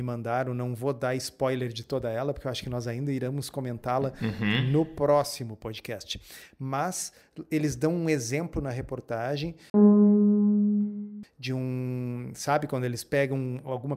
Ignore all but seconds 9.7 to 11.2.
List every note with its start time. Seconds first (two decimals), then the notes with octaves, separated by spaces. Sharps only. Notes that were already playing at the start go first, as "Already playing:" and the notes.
9.74 G#3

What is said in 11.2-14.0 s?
de um. Sabe, quando eles pegam alguma